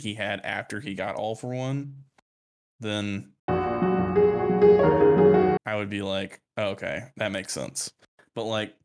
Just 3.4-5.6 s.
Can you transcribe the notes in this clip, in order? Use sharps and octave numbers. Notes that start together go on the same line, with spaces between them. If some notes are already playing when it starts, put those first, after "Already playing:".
A#1 F#4
A#2
F#3 F#4
A#1
A#1 G#4
A#2
F#4
F#3
G#4
A#1
C#5
D#2 A#4
C#3 G#4
F#3 G#4
F#4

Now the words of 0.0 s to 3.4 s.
he had after he got all for one, then